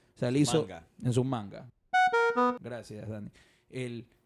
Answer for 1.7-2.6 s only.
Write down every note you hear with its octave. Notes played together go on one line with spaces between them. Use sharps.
F#5
A#4
B3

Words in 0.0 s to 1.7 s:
O sea, él hizo Manga. en su manga.